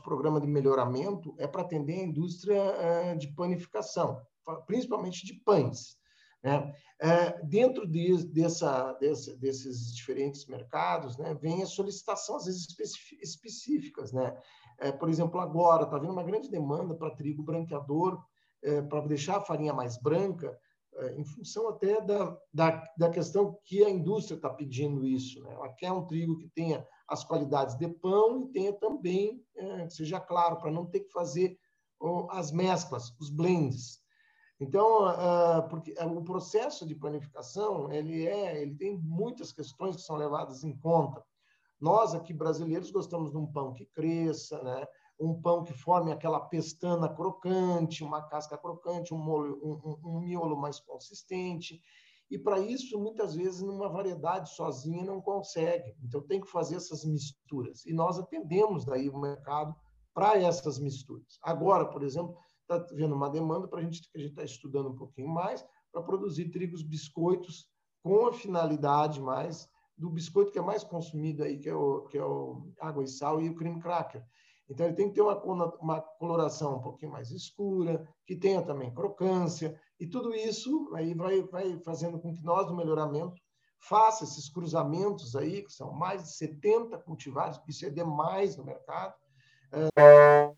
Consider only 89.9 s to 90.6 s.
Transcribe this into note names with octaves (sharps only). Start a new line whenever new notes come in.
D3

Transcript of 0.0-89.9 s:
programa de melhoramento é para atender a indústria é, de panificação, principalmente de pães. Né? É, dentro de, dessa, desse, desses diferentes mercados, né, vem a solicitação, às vezes, específicas. Né? É, por exemplo, agora está havendo uma grande demanda para trigo branqueador, é, para deixar a farinha mais branca, em função até da, da, da, questão que a indústria está pedindo isso. Né? Ela quer um trigo que tenha as qualidades de pão e tenha também, é, seja claro, para não ter que fazer as mesclas, os blends. Então, uh, porque é, o processo de planificação ele é, ele tem muitas questões que são levadas em conta. Nós aqui brasileiros gostamos de um pão que cresça, né? Um pão que forme aquela pestana crocante, uma casca crocante, um, molho, um, um, um miolo mais consistente. E para isso, muitas vezes, numa variedade sozinha não consegue. Então, tem que fazer essas misturas. E nós atendemos daí o mercado para essas misturas. Agora, por exemplo, está vendo uma demanda para a gente que a gente está estudando um pouquinho mais para produzir trigos biscoitos com a finalidade mais do biscoito que é mais consumido aí que é o que é o água e sal e o cream cracker. Então ele tem que ter uma, uma coloração um pouquinho mais escura, que tenha também crocância e tudo isso aí vai vai fazendo com que nós no melhoramento faça esses cruzamentos aí que são mais de 70 cultivares, isso é demais no mercado ah,